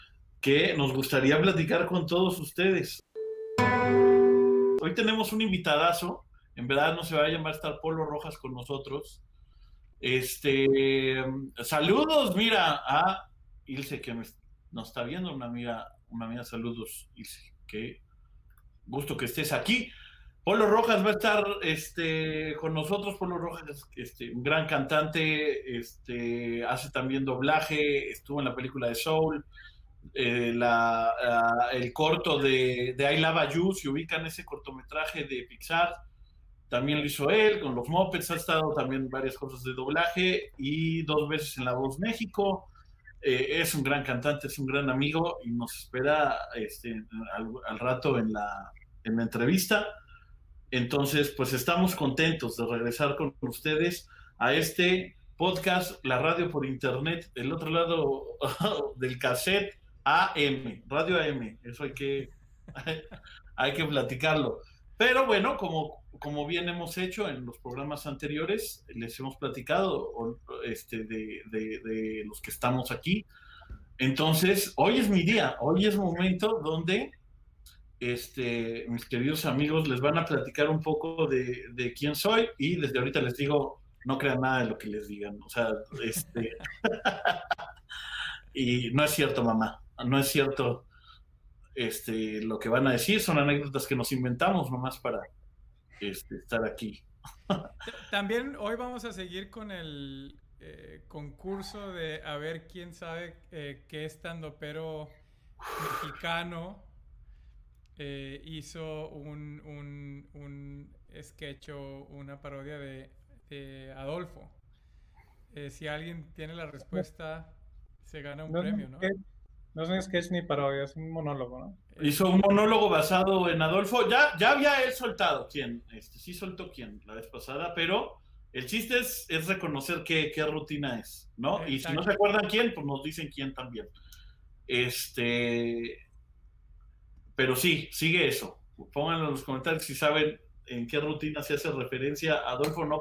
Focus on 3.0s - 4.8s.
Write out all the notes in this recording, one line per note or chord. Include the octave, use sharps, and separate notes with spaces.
A4
B3
G4 B5